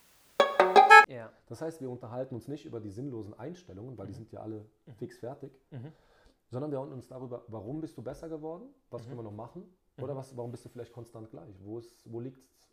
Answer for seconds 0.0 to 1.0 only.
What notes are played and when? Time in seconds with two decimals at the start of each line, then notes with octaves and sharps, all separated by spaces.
0.40 C#5
0.60 F#3
0.76 G#4 G5
0.90 A4 G#5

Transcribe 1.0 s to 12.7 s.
Ja. Das heißt, wir unterhalten uns nicht über die sinnlosen Einstellungen, weil die sind ja alle fix fertig, sondern wir unterhalten uns darüber, warum bist du besser geworden, was können wir noch machen oder was, warum bist du vielleicht konstant gleich, wo, ist, wo liegt es?